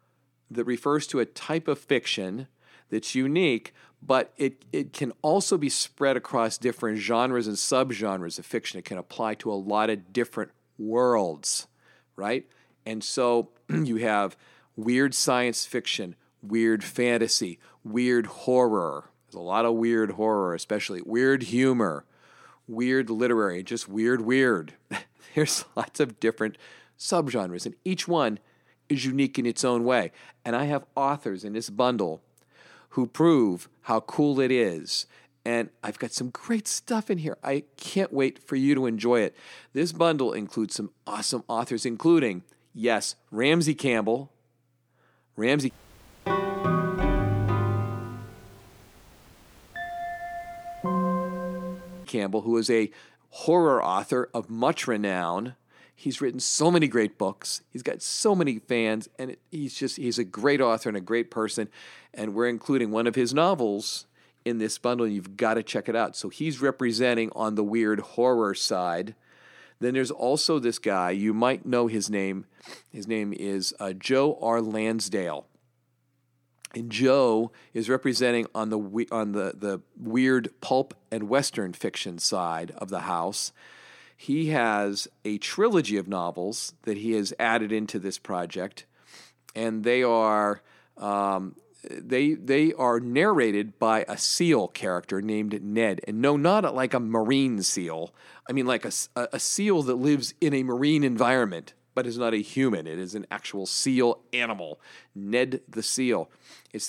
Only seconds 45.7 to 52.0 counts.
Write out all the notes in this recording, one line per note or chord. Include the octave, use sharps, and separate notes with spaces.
G3 F#4
B2 E3
F1 D3 G3 F#5
G#2
G3 B3 F4
F5 A6
F#3 C5 C6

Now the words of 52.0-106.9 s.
Campbell, who is a horror author of much renown. He's written so many great books. He's got so many fans, and he's just he's a great author and a great person. And we're including one of his novels in this bundle. You've got to check it out. So he's representing on the weird horror side. Then there's also this guy. You might know his name. His name is uh, Joe R. Lansdale. And Joe is representing on the on the, the weird pulp and western fiction side of the house. He has a trilogy of novels that he has added into this project, and they are um, they they are narrated by a seal character named Ned, and no, not like a marine seal. I mean, like a, a seal that lives in a marine environment, but is not a human. It is an actual seal animal, Ned the Seal. It's